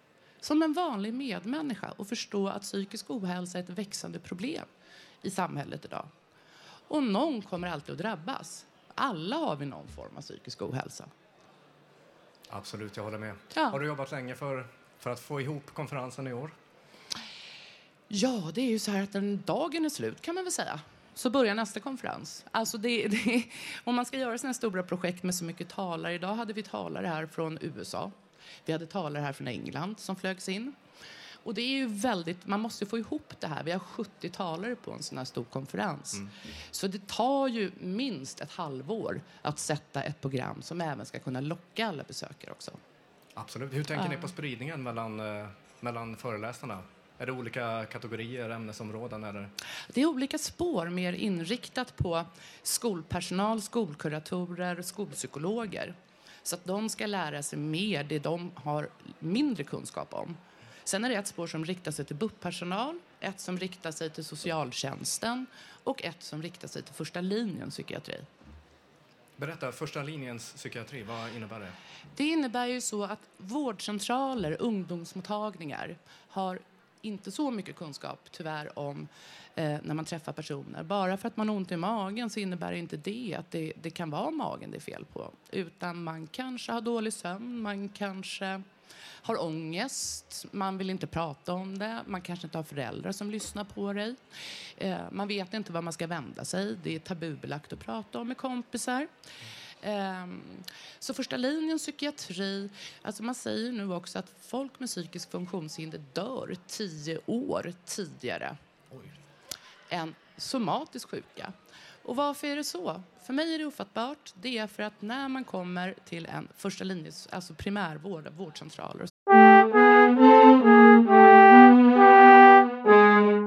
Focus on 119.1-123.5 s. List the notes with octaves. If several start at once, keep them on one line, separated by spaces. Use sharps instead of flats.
A3 G4
B3 G#4
C4 A4
A#3 G#4
A3 G4
B3
G4
G#3 G#4